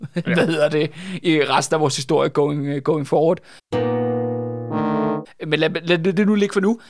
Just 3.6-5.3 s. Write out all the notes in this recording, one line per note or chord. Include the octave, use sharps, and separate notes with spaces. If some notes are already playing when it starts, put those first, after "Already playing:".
A#2 A#3 B3 D#4
D3 D#3 A3